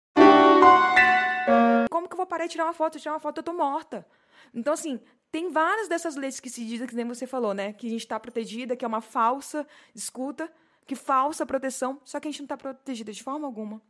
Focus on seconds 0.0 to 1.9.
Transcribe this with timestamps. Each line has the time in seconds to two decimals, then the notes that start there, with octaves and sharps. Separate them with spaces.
0.17 D4 E4 F#4 G4
0.62 F#5 C6
0.96 A6 B6 E7
1.47 A#3 C#5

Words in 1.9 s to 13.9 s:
Como que eu vou parar e tirar uma foto? Tirar uma foto, eu tô morta. Então, assim, tem várias dessas leis que se dizem, que nem você falou, né? Que a gente tá protegida, que é uma falsa escuta, que falsa proteção, só que a gente não está protegida de forma alguma.